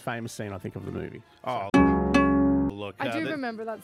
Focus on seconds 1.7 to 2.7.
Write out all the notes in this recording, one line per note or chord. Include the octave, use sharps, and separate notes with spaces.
C#2 C#3 F#3 C#4
C#4